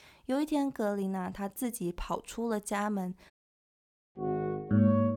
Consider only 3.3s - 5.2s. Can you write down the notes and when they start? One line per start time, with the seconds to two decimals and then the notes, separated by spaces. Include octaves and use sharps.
4.17 G#1 F#4
4.71 G#2 A#3 C#5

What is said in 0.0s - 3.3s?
有一天，格林啊他自己跑出了家门，